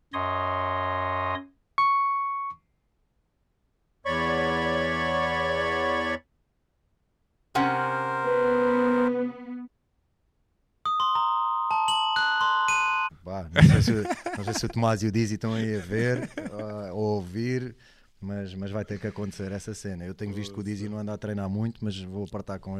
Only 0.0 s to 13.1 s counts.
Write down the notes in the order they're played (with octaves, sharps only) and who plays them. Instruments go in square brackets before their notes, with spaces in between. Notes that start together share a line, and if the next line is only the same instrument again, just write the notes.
[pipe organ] F#2 C#5 D#5 C6 D#6
[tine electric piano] C#6
[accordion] E2 C#5 D5 B5 C#6
[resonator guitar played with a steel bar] C3 C#4 F#5 [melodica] A#4 C5
[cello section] B3 [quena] B4
[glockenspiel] D#6
C6
A#5
A5
F#7
F#6
C6
D#7